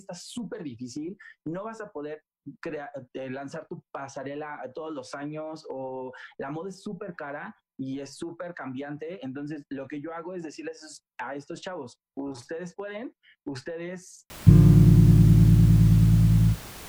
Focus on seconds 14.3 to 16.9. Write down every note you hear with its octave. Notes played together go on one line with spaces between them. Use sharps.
A1 D3 F3